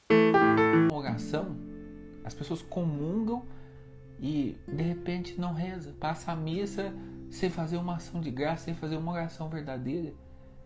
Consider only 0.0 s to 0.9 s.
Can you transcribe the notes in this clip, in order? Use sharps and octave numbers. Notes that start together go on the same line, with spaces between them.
E3 A3
G4
A2
A4
E3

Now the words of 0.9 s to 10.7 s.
oração, as pessoas comungam e de repente não reza, passa a missa sem fazer uma ação de graça, sem fazer uma oração verdadeira.